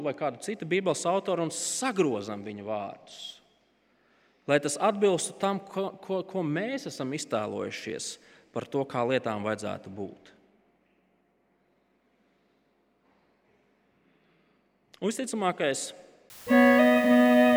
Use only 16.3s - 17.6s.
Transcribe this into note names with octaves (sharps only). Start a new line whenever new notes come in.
B3 C#5
D#5
B3 D#5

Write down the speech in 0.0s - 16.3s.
vai kādu citu Bībeles autoru un sagrozam viņa vārdus. Lai tas atbilstu tam, ko, ko, ko mēs esam iztēlojušies par to, kā lietām vajadzētu būt. Visticamākais,